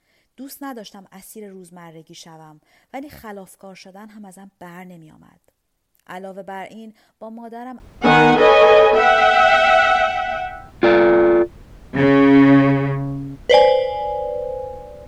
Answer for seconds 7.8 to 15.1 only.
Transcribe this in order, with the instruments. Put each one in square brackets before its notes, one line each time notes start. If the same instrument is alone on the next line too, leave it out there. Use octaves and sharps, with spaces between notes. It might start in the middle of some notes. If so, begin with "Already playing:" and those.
[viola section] D#3 B3 F#5 G#5
A4 B4 C#5 D#5 G#5
E5 F#5 G5
[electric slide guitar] F4 A4 D5
[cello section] C#3
[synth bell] B4 C5 D5 G#5